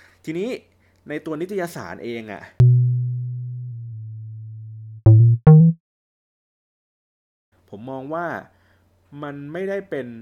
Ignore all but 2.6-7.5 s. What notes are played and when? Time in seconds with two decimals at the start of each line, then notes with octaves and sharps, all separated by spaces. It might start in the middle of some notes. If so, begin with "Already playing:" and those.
Already playing: B2
3.72 A#2
3.92 A2
5.06 A2
5.20 A#2
5.47 D#3
5.60 E3